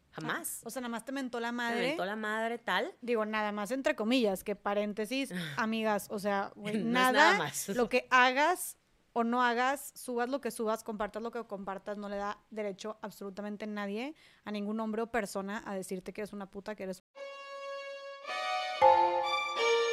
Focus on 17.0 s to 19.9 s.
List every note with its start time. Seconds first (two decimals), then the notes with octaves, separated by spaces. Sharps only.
17.18 C#5
18.24 D5 D#5 F#5
18.82 F4 C5 G#5 A5
19.24 D6
19.56 A#4 D5